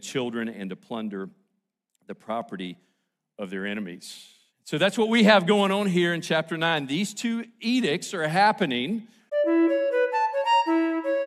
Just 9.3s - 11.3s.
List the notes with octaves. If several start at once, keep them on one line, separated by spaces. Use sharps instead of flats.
D5
E4
C#5
B4
A5
C#5
A#5
E4
C#5